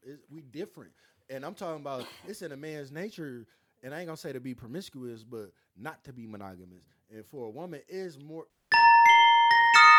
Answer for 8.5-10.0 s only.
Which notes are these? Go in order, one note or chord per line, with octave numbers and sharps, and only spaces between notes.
A#5 A6
C7 G7
A#6
D#6 F6 A6 A#6 C#7 E7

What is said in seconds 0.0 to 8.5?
It's, we different, and I'm talking about it's in a man's nature. And I ain't gonna say to be promiscuous, but not to be monogamous. And for a woman, is more.